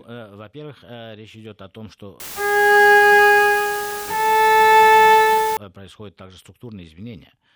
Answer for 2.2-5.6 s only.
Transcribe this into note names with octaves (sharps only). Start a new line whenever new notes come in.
G#4
A4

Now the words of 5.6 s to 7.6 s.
э, происходят также структурные изменения.